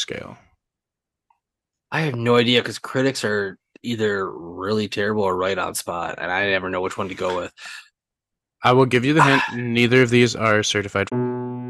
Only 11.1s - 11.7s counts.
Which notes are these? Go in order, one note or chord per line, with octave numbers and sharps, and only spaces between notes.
B2